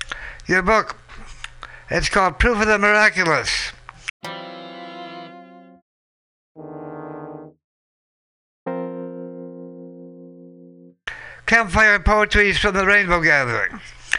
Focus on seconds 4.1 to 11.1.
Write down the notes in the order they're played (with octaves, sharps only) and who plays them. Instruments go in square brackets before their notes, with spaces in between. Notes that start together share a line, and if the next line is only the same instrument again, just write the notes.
[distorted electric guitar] E3 [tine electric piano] F#3 C4 [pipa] G3 [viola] F4
[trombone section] E2 D3 D#3
[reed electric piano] F3 C4 F4 A#4 C5